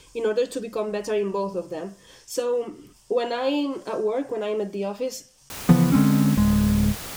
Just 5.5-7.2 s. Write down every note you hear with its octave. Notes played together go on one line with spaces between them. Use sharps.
C#3 E3 F3 B3
D3 G#3 C4 C#4
D1 G#3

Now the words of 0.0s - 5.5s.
in order to become better in both of them. So when I'm at work, when I'm at the office,